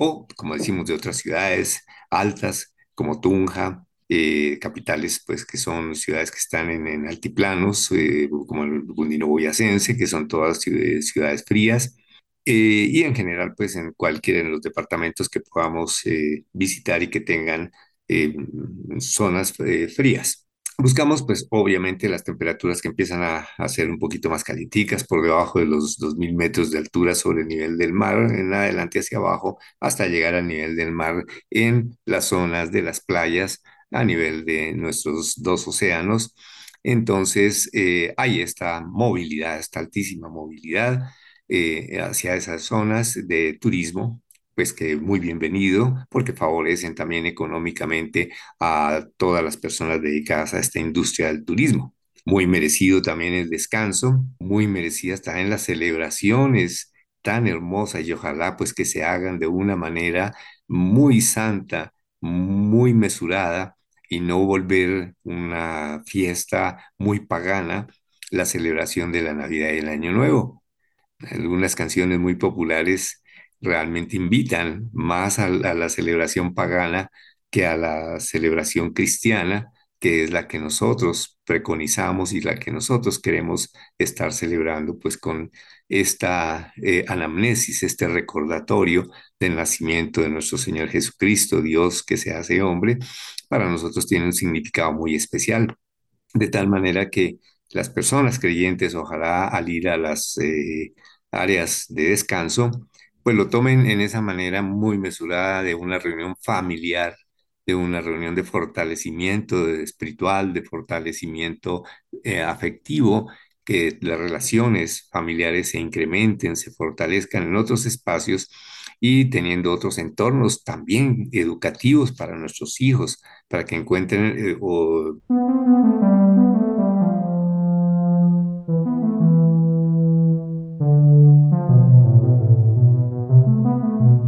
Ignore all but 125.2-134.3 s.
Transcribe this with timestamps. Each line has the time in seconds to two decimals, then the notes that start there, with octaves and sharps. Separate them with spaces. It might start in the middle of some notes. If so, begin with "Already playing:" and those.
125.30 B3
125.48 C4
125.66 B3
125.83 A3
126.02 G3
126.19 G3
126.37 B3
126.54 A3
126.78 G3
126.95 G3
127.01 F3
128.68 E3
128.86 B3
129.02 A3
129.20 E3
130.80 D3
131.51 F3
131.69 B2
131.87 B2
132.04 A2
132.22 B2
132.40 A2
132.57 A2
132.76 B2
132.93 B2
133.11 B2
133.29 C3
133.47 A3
133.65 B3
133.82 A3
134.00 B2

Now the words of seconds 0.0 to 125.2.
o, como decimos, de otras ciudades altas como Tunja, eh, capitales, pues que son ciudades que están en, altiplanos, eh, como el Gundino Boyacense, que son todas ciudades, frías, eh, y en general, pues en cualquiera de los departamentos que podamos visitar y que tengan zonas frías. Buscamos, pues, obviamente las temperaturas que empiezan a, a, ser un poquito más calienticas por debajo de los 2.000 metros de altura sobre el nivel del mar, en adelante hacia abajo, hasta llegar al nivel del mar en las zonas de las playas a nivel de nuestros dos océanos. Entonces, eh, hay esta movilidad, esta altísima movilidad eh, hacia esas zonas de turismo, pues que muy bienvenido porque favorecen también económicamente a todas las personas dedicadas a esta industria del turismo. Muy merecido también el descanso, muy merecidas también las celebraciones tan hermosas y ojalá pues que se hagan de una manera muy santa, muy mesurada y no volver una fiesta muy pagana la celebración de la Navidad y el Año Nuevo. Algunas canciones muy populares realmente invitan más a, la celebración pagana que a la celebración cristiana, que es la que nosotros preconizamos y la que nosotros queremos estar celebrando, pues con esta eh, anamnesis, este recordatorio del nacimiento de nuestro Señor Jesucristo, Dios que se hace hombre, para nosotros tiene un significado muy especial, de tal manera que las personas creyentes, ojalá al ir a las eh, áreas de descanso, pues lo tomen en esa manera muy mesurada de una reunión familiar, de una reunión de fortalecimiento espiritual, de fortalecimiento eh, afectivo, que las relaciones familiares se incrementen, se fortalezcan en otros espacios y teniendo otros entornos también educativos para nuestros hijos, para que encuentren eh, o